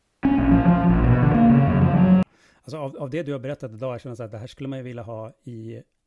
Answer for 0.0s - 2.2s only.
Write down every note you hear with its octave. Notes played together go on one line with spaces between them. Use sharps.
C#4
A#1
F3
F3
A#1
B2
D3
A#3
C#3
F#2
F3
F#3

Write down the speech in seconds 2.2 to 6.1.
Alltså av, av det du har berättat idag, jag känner att det här skulle man ju vilja ha i